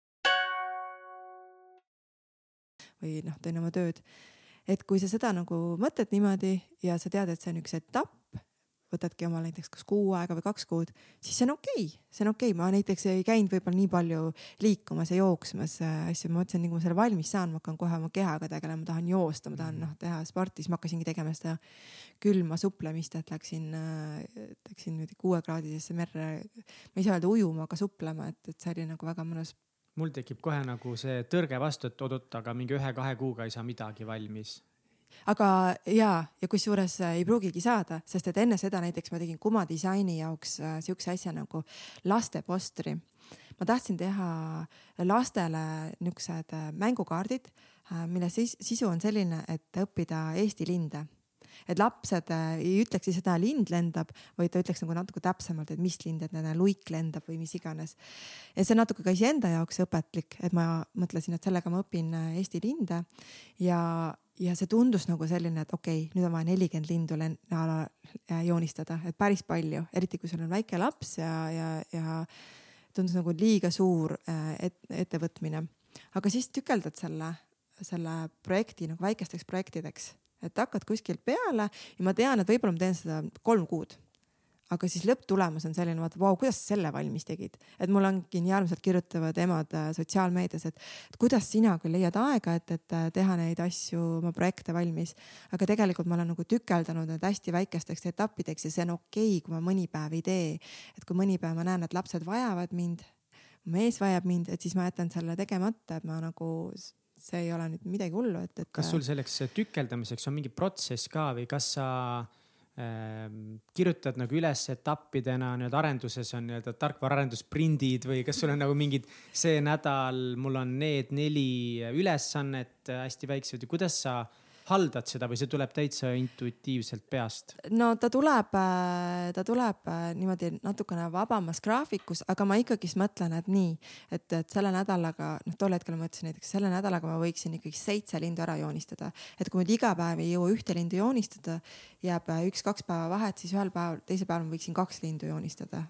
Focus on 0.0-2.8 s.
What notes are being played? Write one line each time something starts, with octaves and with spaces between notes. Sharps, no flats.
F#4 C#5 F#5 G6